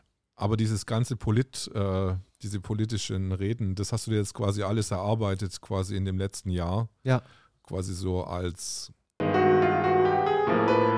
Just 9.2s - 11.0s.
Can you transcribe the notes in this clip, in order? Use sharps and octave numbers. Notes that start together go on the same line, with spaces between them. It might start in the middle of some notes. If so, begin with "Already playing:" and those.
Already playing: G2 D#3 G#3 B3
F#4
F4
F#4
G4
G#4
A2 F3 A#3
B4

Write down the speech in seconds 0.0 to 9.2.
aber dieses ganze Polit, äh, diese politischen Reden, das hast du dir jetzt quasi alles erarbeitet, quasi in dem letzten Jahr. Ja. Quasi so als